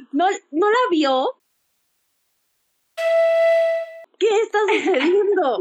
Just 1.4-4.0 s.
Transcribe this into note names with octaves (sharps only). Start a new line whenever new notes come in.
E5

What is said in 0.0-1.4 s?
¿No, ¿No la vio?